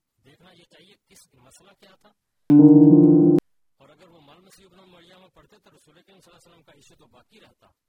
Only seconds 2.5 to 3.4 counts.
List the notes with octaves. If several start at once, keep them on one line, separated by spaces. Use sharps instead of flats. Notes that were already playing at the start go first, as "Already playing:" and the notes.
Already playing: D3
D#3
E3
F3
F3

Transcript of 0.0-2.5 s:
دیکھنا یہ چاہیے کس مسئلہ کیا تھا۔